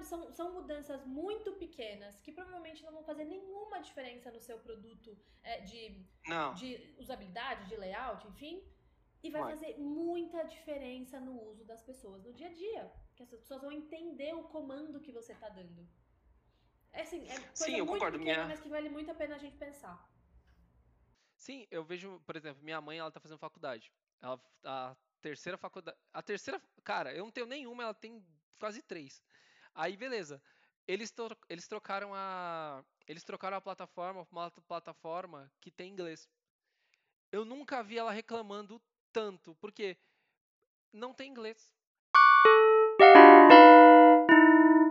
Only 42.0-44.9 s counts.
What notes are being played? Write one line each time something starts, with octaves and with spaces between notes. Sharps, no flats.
C#6 D6 F#6
A4
G4 D#5 F5 F#5
D4 F4 F#4 D#5 B5
D#4 B4 F5 B5
D#4 E4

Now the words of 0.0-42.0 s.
são, são mudanças muito pequenas que provavelmente não vão fazer nenhuma diferença no seu produto é, de, de usabilidade, de layout, enfim. E vai, vai fazer muita diferença no uso das pessoas no dia a dia que as pessoas vão entender o comando que você está dando. É assim, é coisa Sim, eu muito concordo, pequena, minha... mas que vale muito a pena a gente pensar. Sim, eu vejo, por exemplo, minha mãe, ela tá fazendo faculdade. Ela, a terceira faculdade. A terceira. Cara, eu não tenho nenhuma, ela tem quase três. Aí, beleza. Eles, tro, eles trocaram a. Eles trocaram a plataforma uma plataforma que tem inglês. Eu nunca vi ela reclamando tanto, porque não tem inglês.